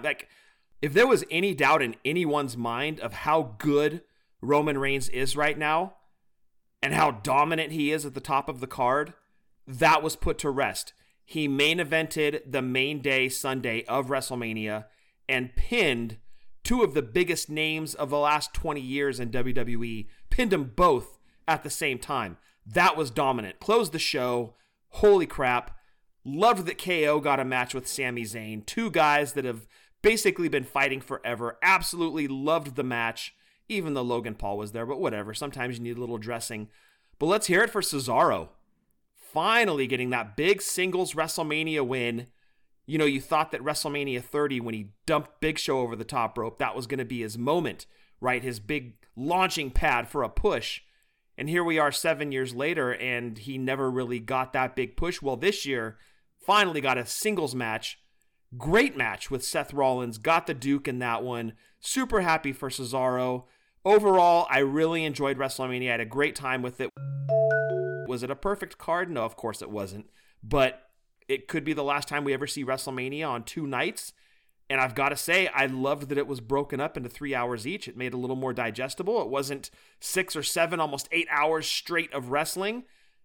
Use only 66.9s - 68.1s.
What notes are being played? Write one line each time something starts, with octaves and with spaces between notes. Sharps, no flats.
C#3
A4 E5
F#6
F#4